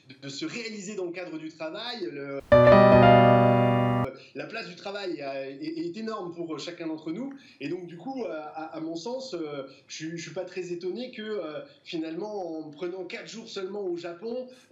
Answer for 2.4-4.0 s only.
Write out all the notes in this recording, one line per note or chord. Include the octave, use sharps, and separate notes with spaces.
B2 D5
D5
G3 D#5
B2 D#5
F5